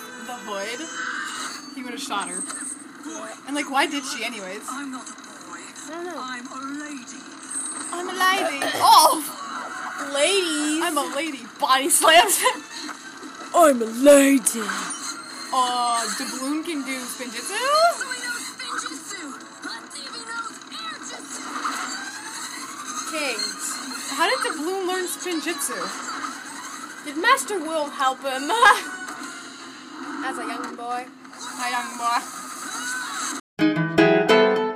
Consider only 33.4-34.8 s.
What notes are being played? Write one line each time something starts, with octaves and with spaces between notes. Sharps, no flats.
G#3 D#4
E3
F#3 G#3 E4 G4 G#4
G3 B3 A4 C5 E5
A4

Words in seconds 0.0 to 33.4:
the hood, he would have shot her. And like, why did she anyways? I'm not a boy. I don't know. I'm a lady. I'm a lady. Oh, Ladies. I'm a lady. Body slams. I'm a lady. Oh, Doubloon can do spinjitzu. So we know spinjitzu. Lativi knows air. Kings. How did Doubloon learn spinjitzu? Did Master Will help him? As a young boy. Hi, young boy.